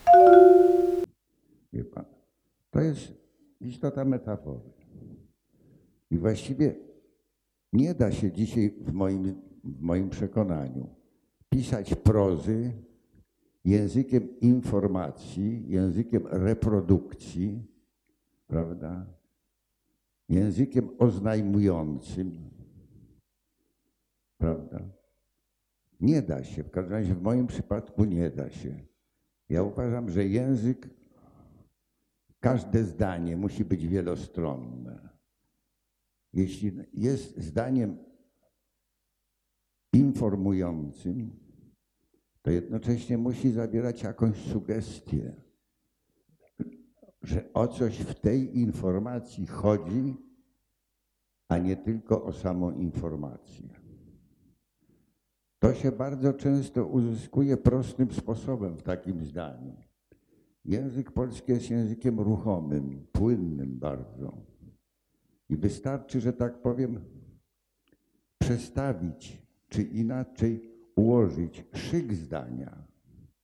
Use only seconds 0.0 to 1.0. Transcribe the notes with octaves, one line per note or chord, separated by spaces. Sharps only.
F5
F#4
D5
F4
F#4